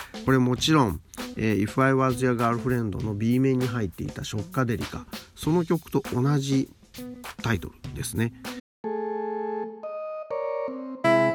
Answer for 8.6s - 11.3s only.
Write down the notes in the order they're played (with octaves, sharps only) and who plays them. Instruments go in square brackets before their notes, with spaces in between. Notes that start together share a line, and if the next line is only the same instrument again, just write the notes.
[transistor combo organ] A3 G#4 A4
D#5
A#4 C#5 D5
C4
[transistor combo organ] C3 G#3 [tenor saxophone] E4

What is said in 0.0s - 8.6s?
これもちろん「えー、If I Was Your Girlfriend」の B 面に入っていた「ショッカデリカ」その曲と同じタイトルですね。